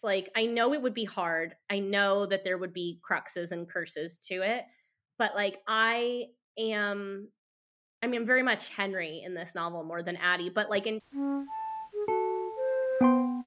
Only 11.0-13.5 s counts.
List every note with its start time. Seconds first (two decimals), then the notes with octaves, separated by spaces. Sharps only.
11.13 C#4
11.48 A5
11.94 G#4
12.08 F#4 A4
12.56 C5
13.01 B3 G5 C6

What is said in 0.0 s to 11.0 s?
Like I know it would be hard. I know that there would be cruxes and curses to it, but like I am I mean, I'm very much Henry in this novel more than Addie, but like in